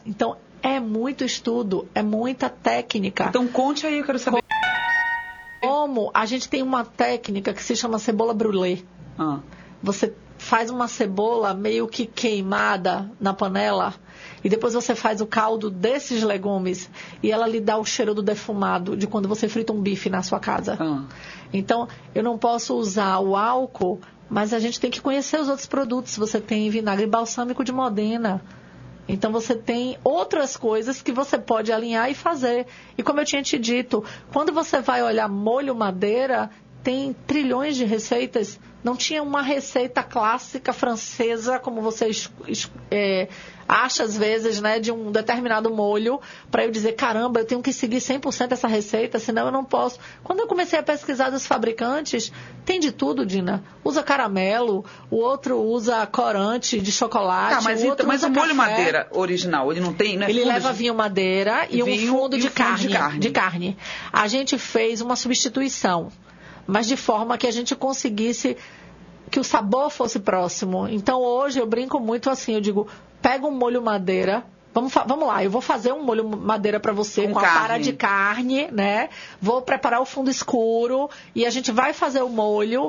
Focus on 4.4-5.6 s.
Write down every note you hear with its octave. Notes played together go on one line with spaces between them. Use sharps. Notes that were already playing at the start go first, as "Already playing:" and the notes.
A5
F#5
A#5